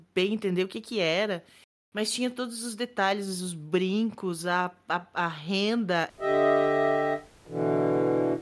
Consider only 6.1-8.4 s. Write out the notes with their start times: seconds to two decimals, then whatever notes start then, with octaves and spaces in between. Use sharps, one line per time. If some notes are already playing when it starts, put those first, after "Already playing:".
6.20 D3 G4 D#5 E5
7.47 B2 D3 E3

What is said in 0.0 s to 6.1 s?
bem entender o que que era. Mas tinha todos os detalhes, os brincos, a, a, a renda.